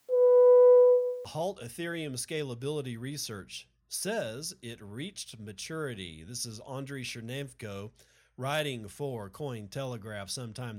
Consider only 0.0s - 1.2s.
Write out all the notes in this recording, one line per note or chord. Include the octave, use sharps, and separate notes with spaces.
B4